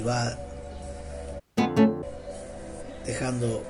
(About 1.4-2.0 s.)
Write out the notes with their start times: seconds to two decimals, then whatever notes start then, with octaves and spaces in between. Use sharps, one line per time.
1.57 F2 D3 G#3 B3
1.76 A3 C#4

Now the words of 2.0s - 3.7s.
dejando